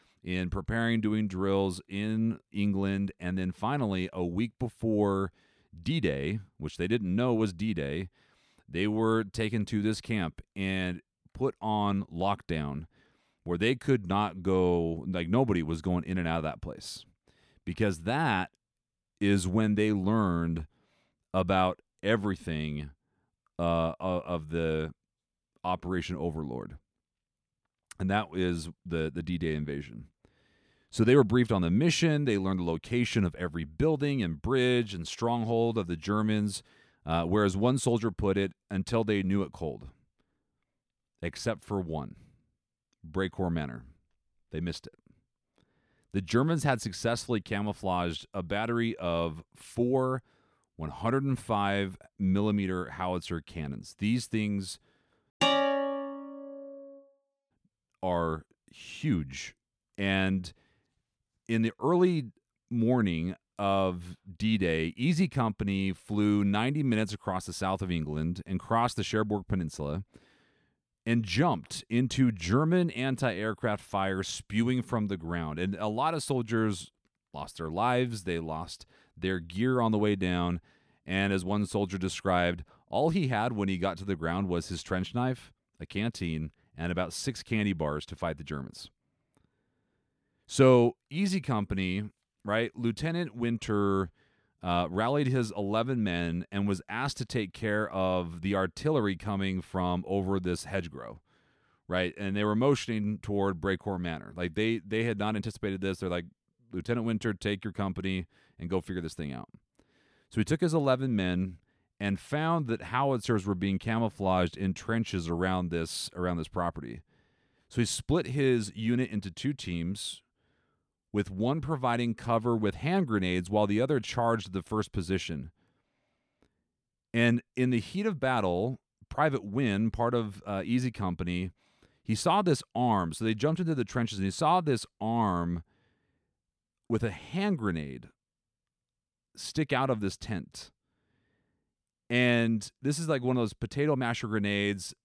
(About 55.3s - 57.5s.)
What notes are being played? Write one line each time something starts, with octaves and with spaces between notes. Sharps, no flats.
C#4 D5 A#5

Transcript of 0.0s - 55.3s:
in preparing, doing drills in England, and then finally a week before D-Day, which they didn't know was D-Day, they were taken to this camp and put on lockdown where they could not go, like nobody was going in and out of that place. Because that is when they learned about everything uh, of the Operation Overlord. And that is the, the D Day invasion. So they were briefed on the mission. They learned the location of every building and bridge and stronghold of the Germans, uh, whereas one soldier put it, until they knew it cold, except for one. Brecourt Manor. They missed it. The Germans had successfully camouflaged a battery of four 105 millimeter howitzer cannons. These things